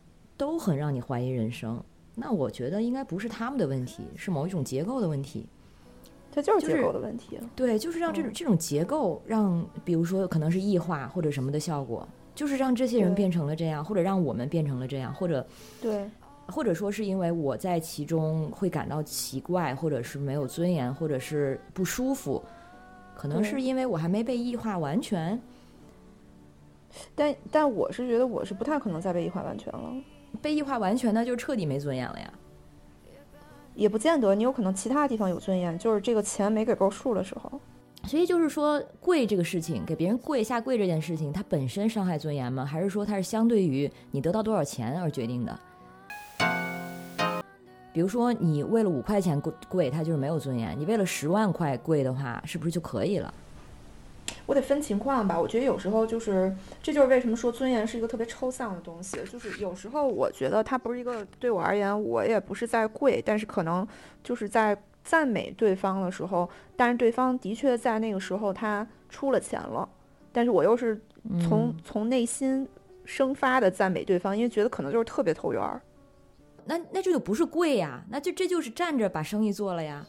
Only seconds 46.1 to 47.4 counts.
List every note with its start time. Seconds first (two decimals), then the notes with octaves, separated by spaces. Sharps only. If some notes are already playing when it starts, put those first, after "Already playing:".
Already playing: G#5
46.40 C3 F3 A#3 F#5
47.18 F3 G#3 C4 D#4 D#5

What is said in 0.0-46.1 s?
都很让你怀疑人生，那我觉得应该不是他们的问题，是某一种结构的问题。它就是结构的问题。对，就是让这种、嗯、这种结构让，比如说可能是异化或者什么的效果，就是让这些人变成了这样，或者让我们变成了这样，或者对，或者说是因为我在其中会感到奇怪，或者是没有尊严，或者是不舒服，可能是因为我还没被异化完全。但但我是觉得我是不太可能再被异化完全了。被异化完全，那就彻底没尊严了呀。也不见得，你有可能其他地方有尊严，就是这个钱没给够数的时候。所以就是说，跪这个事情，给别人跪下跪这件事情，它本身伤害尊严吗？还是说它是相对于你得到多少钱而决定的？